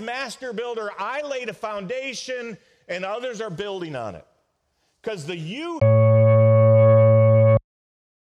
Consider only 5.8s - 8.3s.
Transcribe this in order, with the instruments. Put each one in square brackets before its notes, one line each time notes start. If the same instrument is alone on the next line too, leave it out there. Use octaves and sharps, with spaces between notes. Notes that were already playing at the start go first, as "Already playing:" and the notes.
[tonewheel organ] A2 C#5